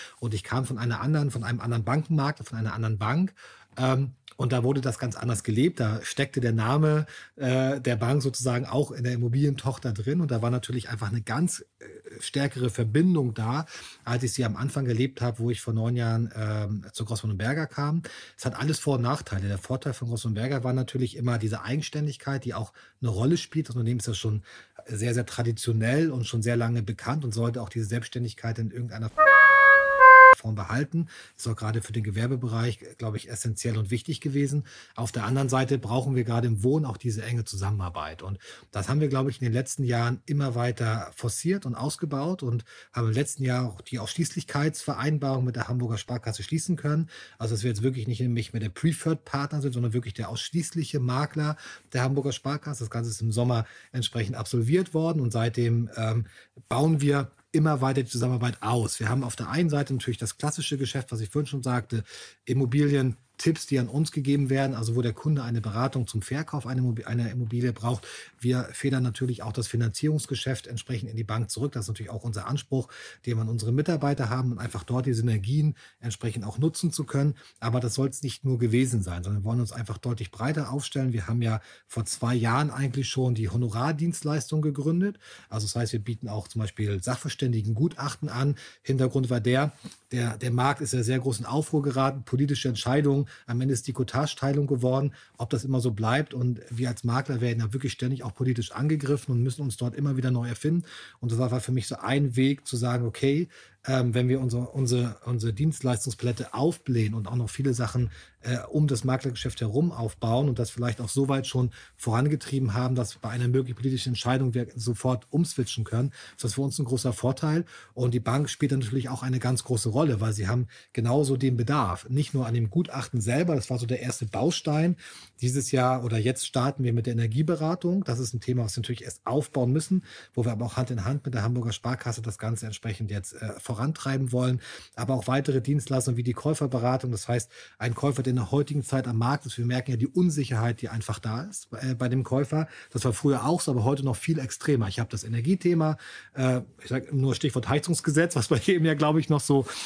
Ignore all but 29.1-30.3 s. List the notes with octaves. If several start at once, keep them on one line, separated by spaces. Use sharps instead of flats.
D#5
C#5
C5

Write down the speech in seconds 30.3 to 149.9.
Form behalten. Ist auch gerade für den Gewerbebereich, glaube ich, essentiell und wichtig gewesen. Auf der anderen Seite brauchen wir gerade im Wohnen auch diese enge Zusammenarbeit. Und das haben wir, glaube ich, in den letzten Jahren immer weiter forciert und ausgebaut und haben im letzten Jahr auch die Ausschließlichkeitsvereinbarung mit der Hamburger Sparkasse schließen können. Also dass wir jetzt wirklich nicht nämlich mit der Preferred Partner sind, sondern wirklich der ausschließliche Makler der Hamburger Sparkasse. Das Ganze ist im Sommer entsprechend absolviert worden und seitdem ähm, bauen wir immer weiter die Zusammenarbeit aus. Wir haben auf der einen Seite natürlich das klassische Geschäft, was ich vorhin schon sagte, Immobilien Tipps, die an uns gegeben werden, also wo der Kunde eine Beratung zum Verkauf einer Immobilie braucht. Wir federn natürlich auch das Finanzierungsgeschäft entsprechend in die Bank zurück. Das ist natürlich auch unser Anspruch, den wir an unsere Mitarbeiter haben und einfach dort die Synergien entsprechend auch nutzen zu können. Aber das soll es nicht nur gewesen sein, sondern wir wollen uns einfach deutlich breiter aufstellen. Wir haben ja vor zwei Jahren eigentlich schon die Honorardienstleistung gegründet. Also das heißt, wir bieten auch zum Beispiel Sachverständigengutachten an. Hintergrund war der, der, der Markt ist ja sehr großen Aufruhr geraten, politische Entscheidungen am Ende ist die Cottage-Teilung geworden. Ob das immer so bleibt und wir als Makler werden ja wirklich ständig auch politisch angegriffen und müssen uns dort immer wieder neu erfinden. Und das war für mich so ein Weg zu sagen, okay, ähm, wenn wir unsere, unsere, unsere Dienstleistungspalette aufblähen und auch noch viele Sachen äh, um das Maklergeschäft herum aufbauen und das vielleicht auch so weit schon vorangetrieben haben, dass bei einer möglichen politischen Entscheidung wir sofort umswitchen können. Das ist für uns ein großer Vorteil. Und die Bank spielt natürlich auch eine ganz große Rolle, weil sie haben genauso den Bedarf. Nicht nur an dem Gutachten selber, das war so der erste Baustein. Dieses Jahr oder jetzt starten wir mit der Energieberatung. Das ist ein Thema, was wir natürlich erst aufbauen müssen, wo wir aber auch Hand in Hand mit der Hamburger Sparkasse das Ganze entsprechend jetzt äh, vorantreiben wollen. Aber auch weitere Dienstleistungen wie die Käuferberatung. Das heißt, ein Käufer, der in der heutigen Zeit am Markt ist. Wir merken ja die Unsicherheit, die einfach da ist äh, bei dem Käufer. Das war früher auch so, aber heute noch viel extremer. Ich habe das Energiethema, äh, ich sage nur Stichwort Heizungsgesetz, was bei jedem ja, glaube ich, noch so